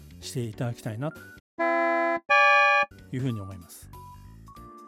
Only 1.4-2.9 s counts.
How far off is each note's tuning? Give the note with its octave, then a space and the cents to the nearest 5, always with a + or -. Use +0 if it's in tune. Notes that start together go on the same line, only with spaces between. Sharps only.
C4 +0 E4 +40
D5 -25 G#5 -30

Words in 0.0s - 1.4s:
していただきたいなと